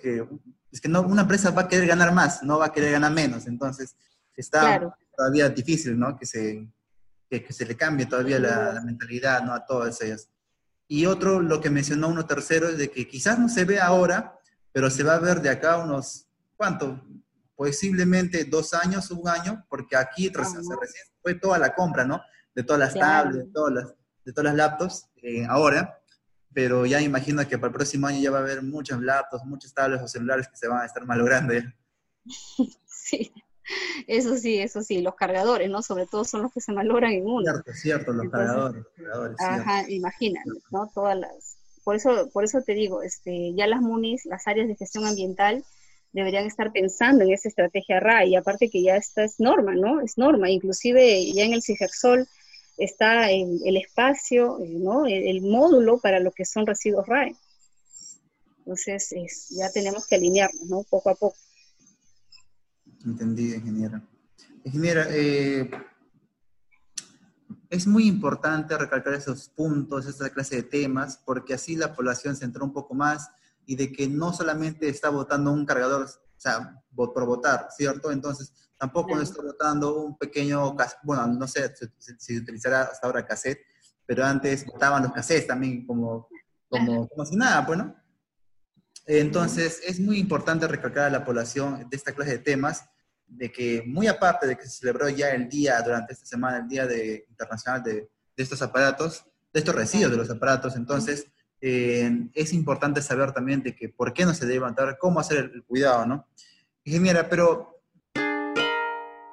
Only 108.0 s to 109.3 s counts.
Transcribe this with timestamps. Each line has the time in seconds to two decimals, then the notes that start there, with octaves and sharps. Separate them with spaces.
108.16 D4 G#4
108.56 A#4 D#5 F5 B5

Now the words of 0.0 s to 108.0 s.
que, es que no, una empresa va a querer ganar más, no va a querer ganar menos. Entonces está todavía difícil, ¿no? Que se, que, se le cambie todavía la, mentalidad, ¿no? A todas ellas. Y otro, lo que mencionó uno tercero, es de que quizás no se ve ahora, pero se va a ver de acá unos, ¿cuánto? posiblemente dos años, un año, porque aquí recién fue toda la compra, ¿no? De todas las tablets, de todas las, de todas las laptops, eh, ahora, pero ya imagino que para el próximo año ya va a haber muchos laptops, muchos tablets o celulares que se van a estar malogrando ya. Sí, eso sí, eso sí, los cargadores, ¿no? Sobre todo son los que se malogran en uno. Cierto, cierto, los cargadores. Los cargadores ajá, imagínate, ¿no? Todas las... Por eso, por eso te digo, este, ya las MUNIS, las áreas de gestión ambiental, deberían estar pensando en esa estrategia RA y aparte que ya esta es norma, ¿no? Es norma, inclusive ya en el CIGERSOL está el, el espacio, eh, ¿no? El, módulo para lo que son residuos RAE. Entonces, ya tenemos que alinearnos, ¿no? Poco a poco. Entendido, ingeniera. Ingeniera, eh, es muy importante recalcar esos puntos, esta clase de temas, porque así la población se entró un poco más y de que no solamente está votando un cargador, o sea, por votar, ¿cierto? Entonces, tampoco está votando un pequeño, bueno, no sé si, utilizará hasta ahora cassette, pero antes votaban los cassettes también como, como, como si nada, bueno. Pues, Entonces, es muy importante recalcar a la población de esta clase de temas, de que muy aparte de que se celebró ya el día, durante esta semana, el Día de, Internacional de, de estos aparatos, de estos residuos de los aparatos, entonces, eh, es importante saber también de que por qué no se debe levantar, cómo hacer el, cuidado, ¿no? Ingeniera, pero